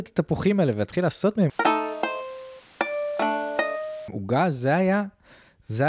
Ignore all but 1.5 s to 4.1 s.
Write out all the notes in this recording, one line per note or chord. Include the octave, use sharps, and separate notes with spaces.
A#4
A3 D#4 A4
C5
D5
A3 D4
D#5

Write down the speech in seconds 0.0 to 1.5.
את התפוחים האלה ולהתחיל לעשות מהם